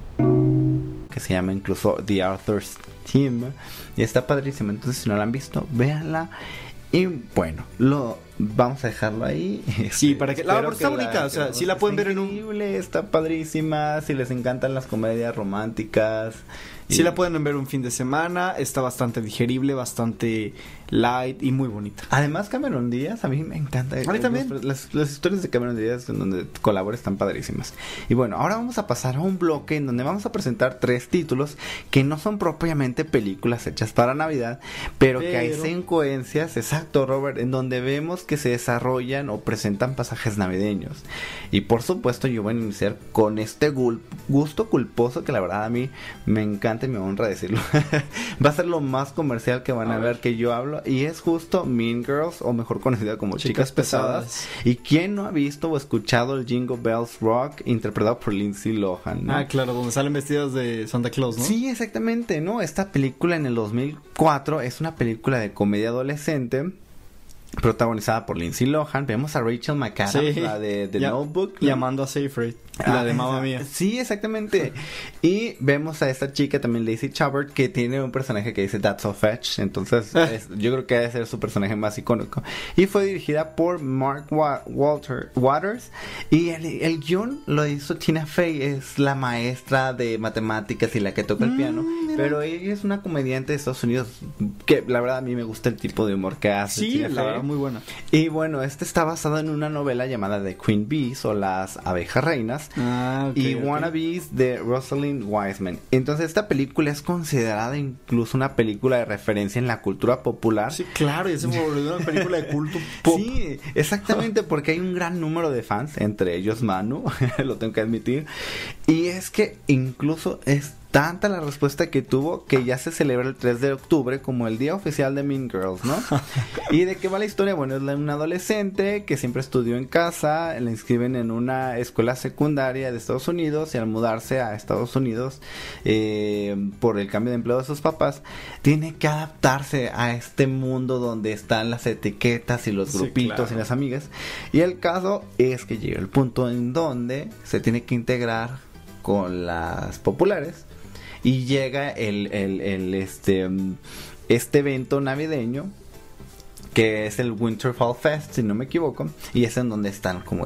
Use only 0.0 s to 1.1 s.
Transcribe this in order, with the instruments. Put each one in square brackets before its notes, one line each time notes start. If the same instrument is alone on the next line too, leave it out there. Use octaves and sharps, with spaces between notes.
[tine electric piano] C3 D#4 [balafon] A#3 F#4